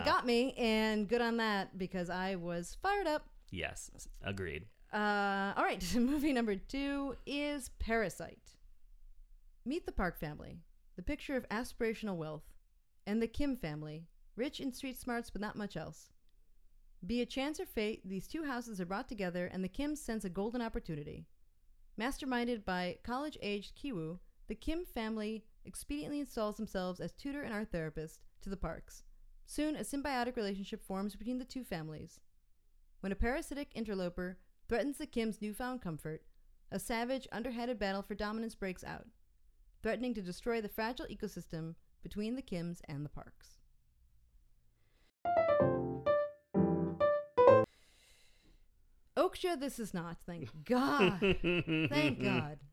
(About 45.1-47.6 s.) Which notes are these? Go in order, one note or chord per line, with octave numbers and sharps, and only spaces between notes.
F5
E5
D5
D2 C3 F3 C5
D5
F2 E3 G3
D5
B4
A2 C5